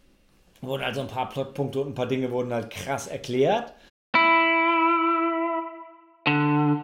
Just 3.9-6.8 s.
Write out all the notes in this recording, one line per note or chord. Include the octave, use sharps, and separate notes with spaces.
E4
D3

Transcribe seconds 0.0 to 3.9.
wurden also ein paar Plotpunkte und ein paar Dinge wurden halt krass erklärt